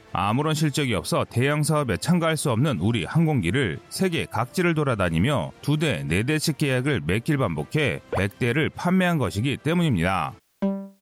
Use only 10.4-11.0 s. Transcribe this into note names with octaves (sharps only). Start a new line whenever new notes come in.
G3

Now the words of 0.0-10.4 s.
아무런 실적이 없어 대형 사업에 참가할 수 없는 우리 항공기를 세계 각지를 돌아다니며 두 대, 네 대씩 계약을 몇길 반복해 100대를 판매한 것이기 때문입니다.